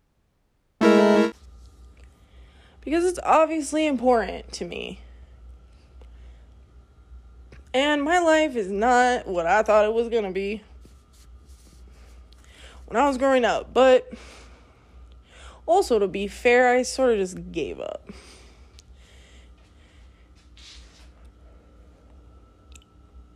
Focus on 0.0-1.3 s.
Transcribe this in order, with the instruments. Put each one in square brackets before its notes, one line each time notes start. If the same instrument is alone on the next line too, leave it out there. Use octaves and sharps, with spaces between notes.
[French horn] G#3 [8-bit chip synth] A3 E4 A#4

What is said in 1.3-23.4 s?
Because it's obviously important to me. And my life is not what I thought it was going to be. when I was growing up. But also, to be fair, I sort of just gave up.